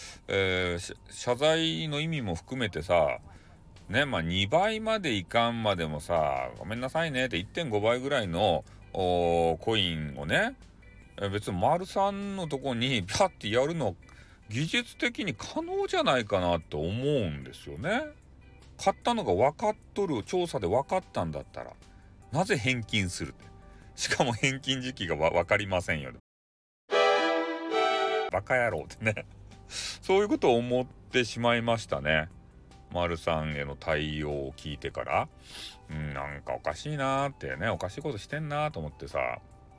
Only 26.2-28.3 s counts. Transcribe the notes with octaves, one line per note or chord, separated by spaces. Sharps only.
G#4 B4 D5 E5 G5 G#5
E4
G4 A4 E5 F#5 G5